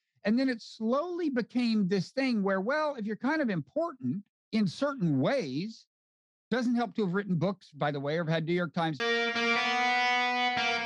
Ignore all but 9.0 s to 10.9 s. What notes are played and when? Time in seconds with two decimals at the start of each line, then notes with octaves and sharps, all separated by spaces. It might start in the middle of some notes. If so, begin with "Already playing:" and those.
Already playing: A#3
9.35 A#3
9.55 B3
10.57 A#3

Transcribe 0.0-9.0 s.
And then it slowly became this thing where, well, if you're kind of important in certain ways, doesn't help to have written books, by the way, or have had New York Times